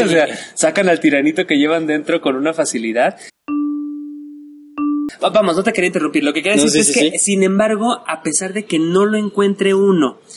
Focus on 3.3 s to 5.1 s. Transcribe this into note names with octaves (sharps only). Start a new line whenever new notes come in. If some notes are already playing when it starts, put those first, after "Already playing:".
D4
D4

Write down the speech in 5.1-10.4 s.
Va- Vamos, no te quería interrumpir. Lo que quería No, decir es que, sin embargo, a pesar de que no lo encuentre uno